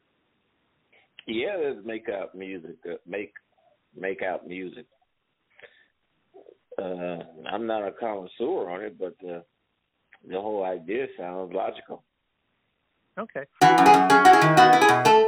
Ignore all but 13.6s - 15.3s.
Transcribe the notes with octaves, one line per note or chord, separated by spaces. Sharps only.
E3 F#4
F#2
G#4
F#2
C#4 G#4
E4 F#4
G#4
D#3
B3 F#4
E4
G#4
B2
A3 A4